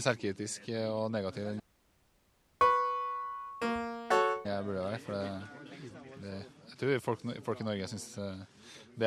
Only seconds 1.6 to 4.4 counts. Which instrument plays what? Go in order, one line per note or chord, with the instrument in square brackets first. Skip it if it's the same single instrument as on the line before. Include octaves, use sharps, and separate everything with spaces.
[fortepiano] B4 [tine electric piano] C#6
[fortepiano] A#3
F#4 A4 C#5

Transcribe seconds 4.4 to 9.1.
jeg burde være. For det, det, jeg tror folk, folk i Norge syns eh, det